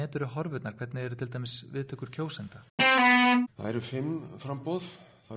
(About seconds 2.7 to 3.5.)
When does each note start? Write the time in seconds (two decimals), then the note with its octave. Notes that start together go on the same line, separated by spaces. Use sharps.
2.80 C4
2.98 B3